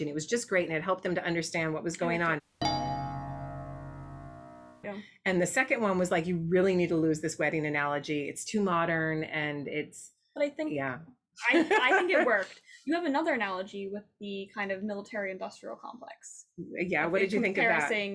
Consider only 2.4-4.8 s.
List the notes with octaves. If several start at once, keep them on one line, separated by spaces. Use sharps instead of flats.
F1 B1 C#3 F5 G#5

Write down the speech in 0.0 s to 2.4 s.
and it was just great and it helped them to understand what was going on.